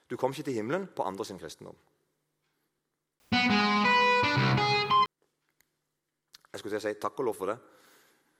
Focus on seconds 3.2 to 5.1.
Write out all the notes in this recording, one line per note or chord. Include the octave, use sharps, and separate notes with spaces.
B3
G#3
B4
D4
C2
G#4
C6